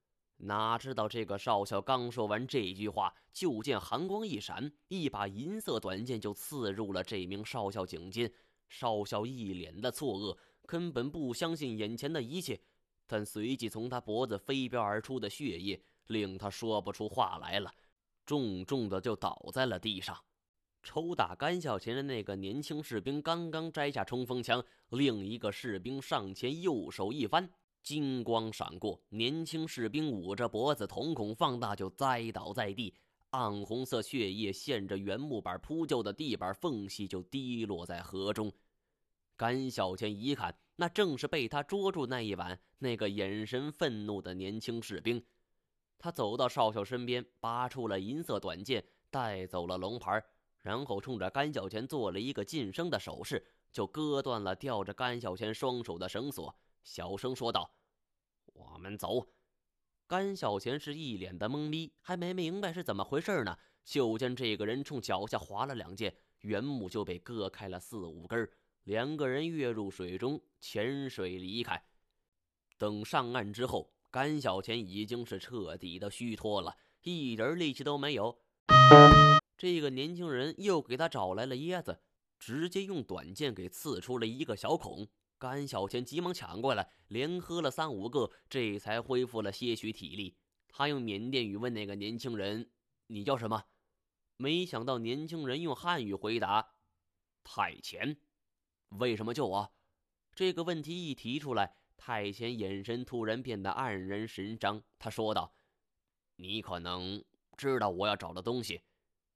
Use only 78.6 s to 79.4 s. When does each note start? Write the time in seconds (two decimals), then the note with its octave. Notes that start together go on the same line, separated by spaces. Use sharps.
78.70 C3 D#5
78.91 D3
79.11 D3